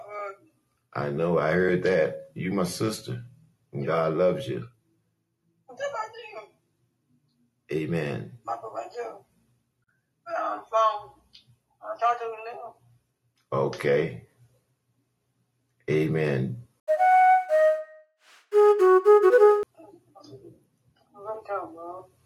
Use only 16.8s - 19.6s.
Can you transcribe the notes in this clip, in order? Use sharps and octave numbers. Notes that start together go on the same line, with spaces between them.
D#5
F#5
D#5
G#4
F#4
G#4
F#4
B4
G#4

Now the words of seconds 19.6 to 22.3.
Let go, bro.